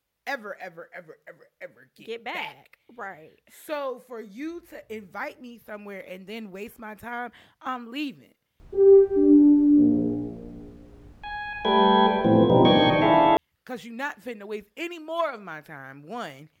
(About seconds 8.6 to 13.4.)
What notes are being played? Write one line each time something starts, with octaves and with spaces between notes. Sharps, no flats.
G4
D4
A#1
G#5
G3 A3 A4 B4 G5 G#6
A2 E3 F3 B3 C4
B2 F3 G3 B3 C4 D#4
D#3 D4 D#5 G5 C#6 G#6
D4 E4 G#4 A4 E5 F5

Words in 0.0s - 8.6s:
ever, ever, ever, ever, ever get, get back. Right. So for you to invite me somewhere and then waste my time, I'm leaving.